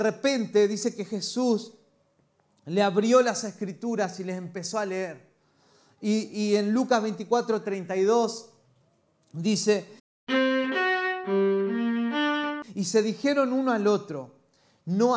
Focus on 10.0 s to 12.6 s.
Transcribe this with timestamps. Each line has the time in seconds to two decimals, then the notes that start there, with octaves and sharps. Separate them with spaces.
10.29 C4
10.74 F#4
11.25 G3
11.66 A#3
12.13 D4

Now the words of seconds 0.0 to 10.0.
repente dice que Jesús le abrió las escrituras y les empezó a leer. Y, en Lucas 24, 32 dice,